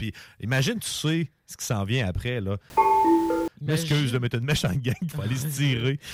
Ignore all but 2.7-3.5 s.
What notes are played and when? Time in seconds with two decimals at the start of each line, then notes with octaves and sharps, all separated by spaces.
2.77 G4 A5
3.04 E4
3.30 B4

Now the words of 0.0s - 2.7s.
Puis imagine, tu sais ce qui s'en vient après. là.